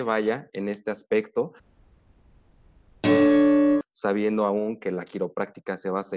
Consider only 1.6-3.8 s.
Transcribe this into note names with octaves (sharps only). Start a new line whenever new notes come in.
D3 C#5